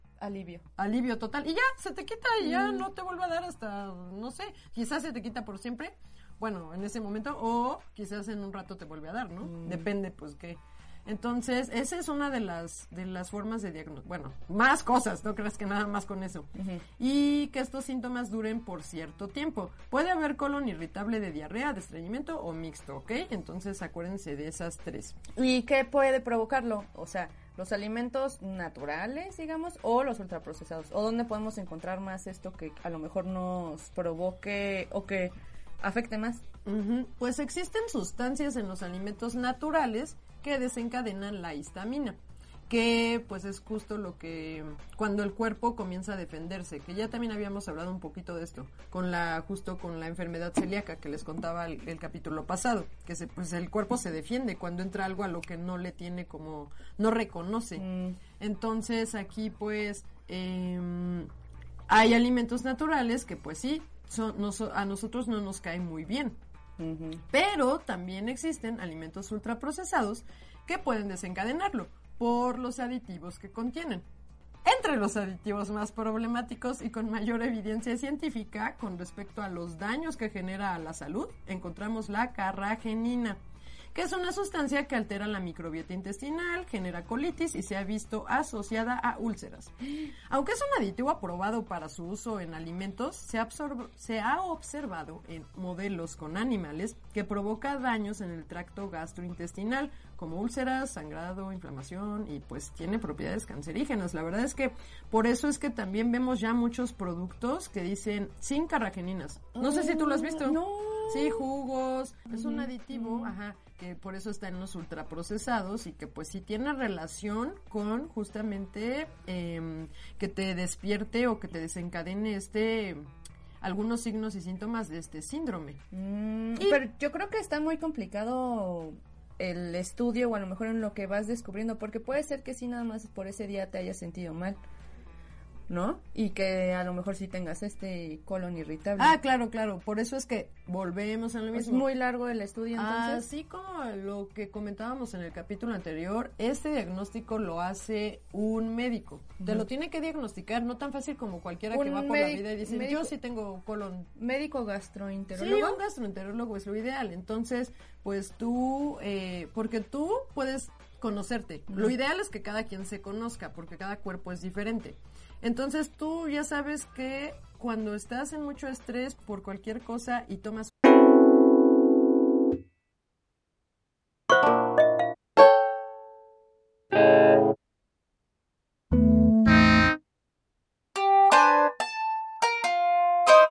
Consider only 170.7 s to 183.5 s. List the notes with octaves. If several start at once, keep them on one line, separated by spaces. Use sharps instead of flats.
C4 C#4 E4 F#4 A4 B4
E4 F#4 C5 C#6
A#2 D4
D#5 E5
F5
A4 C#5 G5
A2 C#3 G4 D#5
D#2 A3 B3
A1 E2 C4 D#4
G4
D4 B4 C5 G#5
A5
A#4 A#5
F4
D#4 E4 C5 D#6